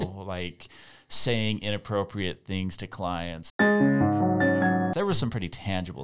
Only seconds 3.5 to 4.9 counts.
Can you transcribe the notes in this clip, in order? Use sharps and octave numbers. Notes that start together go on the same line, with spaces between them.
G#3 A6
C#3
G#2
F#3
C#4 A6
F#3 G#6